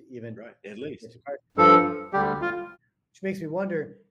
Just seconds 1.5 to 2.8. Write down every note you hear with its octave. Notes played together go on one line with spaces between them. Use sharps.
G2 F3 A4
D2 D3 G3 G4
F4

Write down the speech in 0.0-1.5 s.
to even right at least.